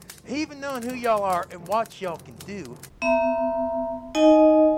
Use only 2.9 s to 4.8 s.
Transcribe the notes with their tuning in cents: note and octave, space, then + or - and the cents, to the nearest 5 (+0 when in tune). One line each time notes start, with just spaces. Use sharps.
B3 +35 E5 +20 A#5 +0
D#4 +0 D#5 +0 G#5 +25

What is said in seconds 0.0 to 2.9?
Even knowing who y'all are and what y'all can do,